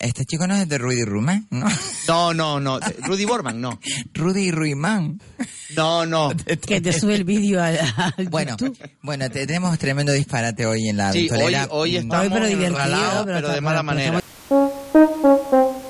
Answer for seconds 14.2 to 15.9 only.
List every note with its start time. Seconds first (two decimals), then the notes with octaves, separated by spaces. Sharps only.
14.51 C#4
14.95 D#4
15.24 C#4
15.52 C4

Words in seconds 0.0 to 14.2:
Este chico no es de Rudy Ruman, ¿no? No, no, no. Rudy Borman, no. Rudy Ruimán. No, no. Que te sube el vídeo al, al Bueno, YouTube. bueno, te- tenemos tremendo disparate hoy en la Sí, hoy, ventolera. hoy estamos Hoy, pero enralados, pero de mala manera.